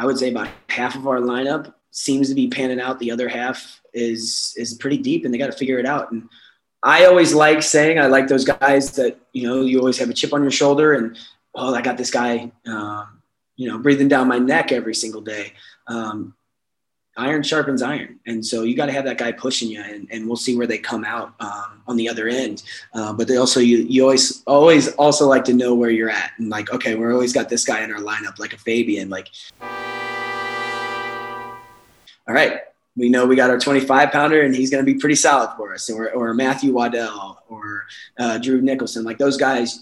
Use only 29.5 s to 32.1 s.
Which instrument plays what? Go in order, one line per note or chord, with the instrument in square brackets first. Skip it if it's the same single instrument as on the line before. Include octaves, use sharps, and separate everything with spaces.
[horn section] A#2 B3 D4 G4 B5